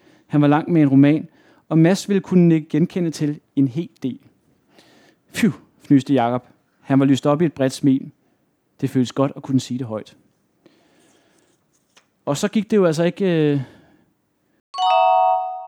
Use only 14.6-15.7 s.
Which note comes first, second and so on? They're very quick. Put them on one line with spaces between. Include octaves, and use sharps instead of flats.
C#6 F#5 A#5 D#6 E5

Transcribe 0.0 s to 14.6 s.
Han var langt med en roman, og Mads ville kunne genkende til en hel del. Phew, fnyste Jakob. Han var lyst op i et bredt smil. Det føles godt at kunne sige det højt. Og så gik det jo altså ikke øh,